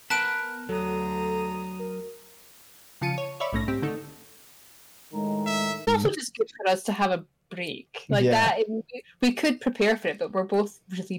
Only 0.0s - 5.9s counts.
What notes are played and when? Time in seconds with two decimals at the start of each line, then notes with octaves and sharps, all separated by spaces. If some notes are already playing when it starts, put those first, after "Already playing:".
0.10 B3 A#4 F#5 A5 B5 F#6 D7
0.69 D2 F#3 A4 A#5 D#6
1.79 A#4
3.01 C#3 F3 F4 A5 C#7 D#7
3.18 C#5
3.40 C#5 D5 E5 B5 C#6
3.53 B1 A2 A3 C#4 A#6
3.68 G#2 C4 G4
3.82 D3 A3 D#4 A4
5.13 A2 D#3 G#3 A#5
5.46 E5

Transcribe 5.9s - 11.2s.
also just good for us to have a break like Yeah. that. We, we could prepare for it, but we're both really